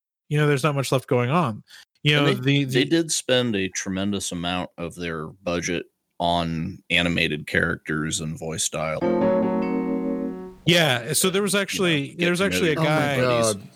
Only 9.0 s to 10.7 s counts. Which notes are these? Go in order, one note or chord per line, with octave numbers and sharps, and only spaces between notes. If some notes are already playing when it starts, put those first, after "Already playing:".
F3 A3 C4 D#4 A#4 C#5
F#3
F#3
A3 C4 D#4 A#4 C#5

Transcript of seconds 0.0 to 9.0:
You know, there's not much left going on. You know, And the, the They did spend a tremendous amount of their budget on animated characters and voice style.